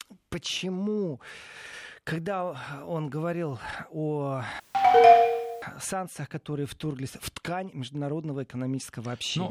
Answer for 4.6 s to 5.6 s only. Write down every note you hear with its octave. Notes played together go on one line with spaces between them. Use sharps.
G5
F#5
A#4
F5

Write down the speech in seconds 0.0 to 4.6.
почему когда он говорил о